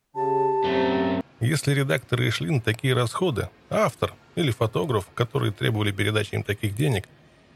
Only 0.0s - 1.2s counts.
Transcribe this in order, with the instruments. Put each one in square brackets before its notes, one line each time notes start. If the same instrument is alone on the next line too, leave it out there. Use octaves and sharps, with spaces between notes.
[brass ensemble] C#3 [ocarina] G4 [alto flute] A5
[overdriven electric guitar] F#2 A3 [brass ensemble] C4 C#4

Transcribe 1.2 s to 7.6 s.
если редакторы шли на такие расходы, автор или фотограф, которые требовали передачи им таких денег,